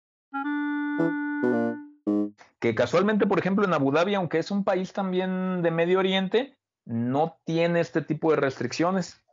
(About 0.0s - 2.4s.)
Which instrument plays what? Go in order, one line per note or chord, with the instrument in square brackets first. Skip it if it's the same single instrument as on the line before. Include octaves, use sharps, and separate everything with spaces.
[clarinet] C#4
D4
[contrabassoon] E3
B2
A#2
G#2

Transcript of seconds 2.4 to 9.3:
Que casualmente, por ejemplo, en Abu Dhabi, aunque es un país también de Medio Oriente, no tiene este tipo de restricciones.